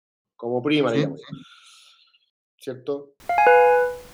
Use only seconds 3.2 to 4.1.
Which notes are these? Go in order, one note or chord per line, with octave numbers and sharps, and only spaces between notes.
F5
G#5
B4